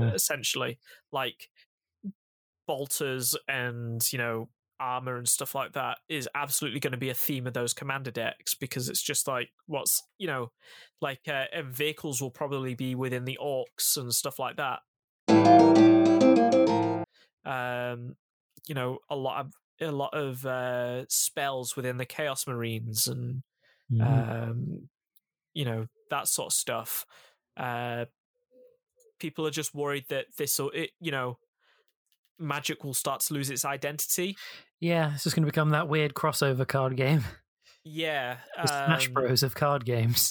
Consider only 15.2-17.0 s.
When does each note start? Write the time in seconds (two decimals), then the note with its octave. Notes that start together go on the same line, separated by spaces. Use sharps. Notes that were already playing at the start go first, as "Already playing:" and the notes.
15.28 A2 E3 G3 E4
15.45 F4
15.59 A#4
15.75 A2 G3 G4
16.05 E4
16.21 A2 G3 C4
16.36 A#3
16.52 C4
16.67 A2 F3 A#4
16.82 A#4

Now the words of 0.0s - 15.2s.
Essentially, like bolters and you know armor and stuff like that is absolutely going to be a theme of those commander decks because it's just like what's you know like uh, and vehicles will probably be within the orcs and stuff like that